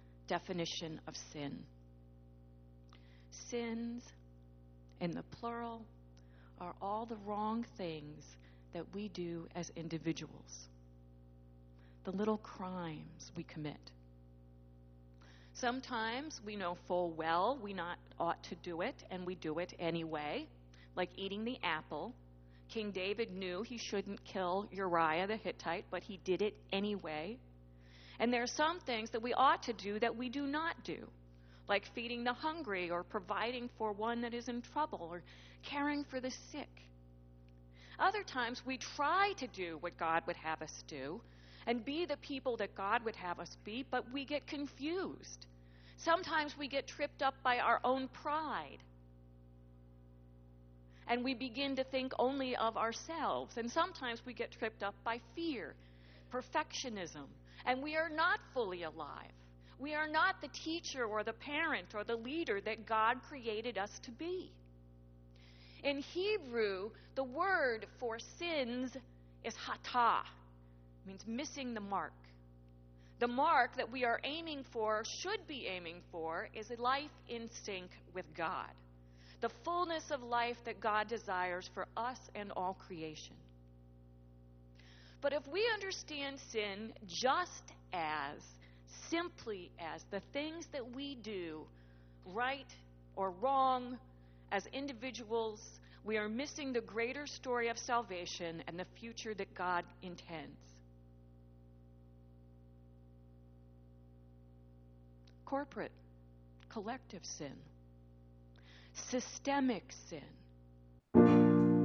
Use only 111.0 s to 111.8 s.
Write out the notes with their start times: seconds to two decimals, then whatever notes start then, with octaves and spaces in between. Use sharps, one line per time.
111.14 A#2 F3 A#3 D4 F4